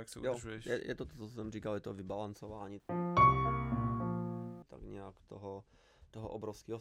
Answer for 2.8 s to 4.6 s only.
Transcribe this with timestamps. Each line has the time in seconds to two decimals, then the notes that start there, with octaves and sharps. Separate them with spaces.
2.89 F3
3.17 C2 C#6
3.45 A#3
3.72 A#2
4.00 F3